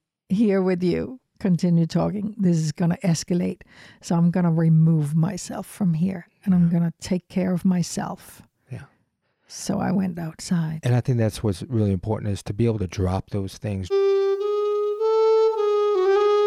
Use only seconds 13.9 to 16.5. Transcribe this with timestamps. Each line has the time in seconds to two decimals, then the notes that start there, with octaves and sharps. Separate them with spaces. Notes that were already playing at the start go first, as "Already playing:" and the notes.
Already playing: G4
14.39 G#4
14.98 A4
15.51 A4
15.56 G#4
15.95 F#4
16.05 G4
16.16 G#4